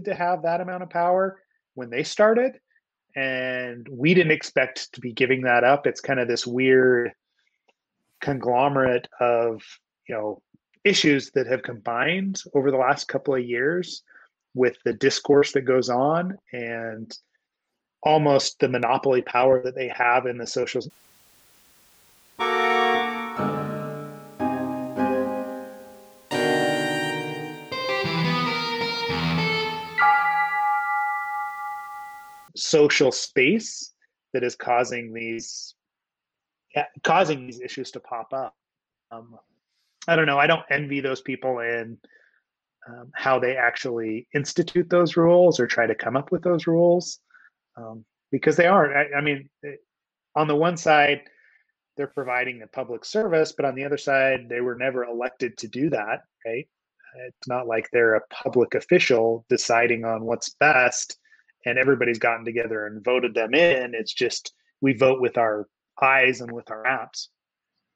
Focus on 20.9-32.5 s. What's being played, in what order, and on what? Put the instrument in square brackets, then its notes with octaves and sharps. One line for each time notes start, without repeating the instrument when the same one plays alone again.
[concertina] A#3 F#4 A4 A#5 C#6 D6
[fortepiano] D3 G#3 E6
C3 D#4 G#5
G#3 C4 G4 G#5
[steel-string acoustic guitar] B2 D3 D#3 [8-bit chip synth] G5 A#5
[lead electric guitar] C5
G4
E3
B3
A#4
A#4
E2
A4
[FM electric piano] G#5 D6 F6 B6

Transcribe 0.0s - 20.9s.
to have that amount of power when they started, and we didn't expect to be giving that up. It's kind of this weird conglomerate of you know issues that have combined over the last couple of years with the discourse that goes on and almost the monopoly power that they have in the social